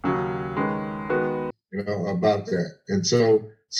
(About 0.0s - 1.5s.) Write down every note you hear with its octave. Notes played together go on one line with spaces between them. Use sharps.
D#2 C#3 F#3 C#4
D#3 G#3 C#4 B4
D#3 G#3 B3 F#4 B4